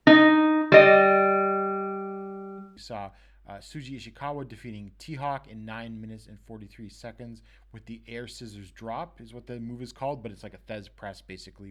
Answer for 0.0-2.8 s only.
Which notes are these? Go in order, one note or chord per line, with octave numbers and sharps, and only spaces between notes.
D#4
G3 D#5